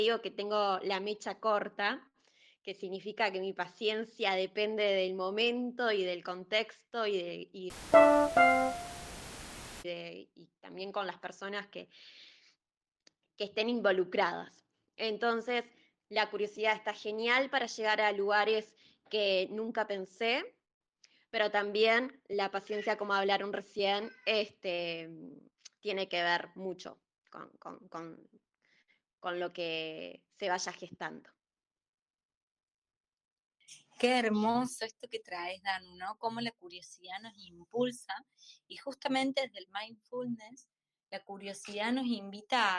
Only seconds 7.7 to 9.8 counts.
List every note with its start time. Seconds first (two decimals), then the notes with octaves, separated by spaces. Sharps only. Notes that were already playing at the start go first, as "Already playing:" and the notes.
7.93 D4 E5
8.37 C4 F5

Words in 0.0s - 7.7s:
digo que tengo la mecha corta, que significa que mi paciencia depende del momento y del contexto y,